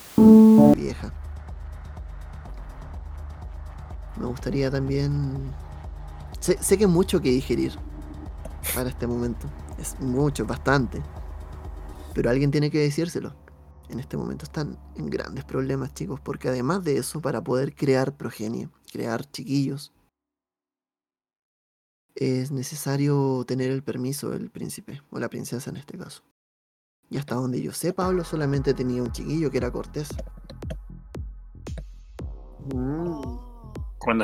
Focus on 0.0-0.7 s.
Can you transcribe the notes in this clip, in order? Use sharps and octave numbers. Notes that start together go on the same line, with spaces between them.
A3
D3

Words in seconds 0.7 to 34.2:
vieja. me gustaría también... Sé, que mucho que digerir para este momento. Es mucho, bastante. Pero alguien tiene que decírselo. En este momento están en grandes problemas, chicos, porque además de eso, para poder crear progenie, crear chiquillos, es necesario tener el permiso del príncipe, o la princesa en este caso. Y hasta donde yo sé, Pablo solamente tenía un chiquillo que era Cortés. Cuando